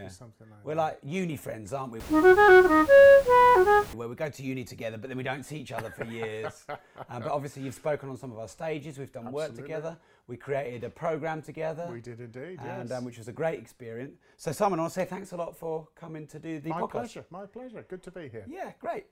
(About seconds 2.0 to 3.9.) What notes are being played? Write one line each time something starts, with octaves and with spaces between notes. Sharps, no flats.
D#4
F#4
G#4
F#4
F#4
D#4
C#5
B4
F#4
G#4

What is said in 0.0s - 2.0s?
be something like We're that. like uni friends, aren't we?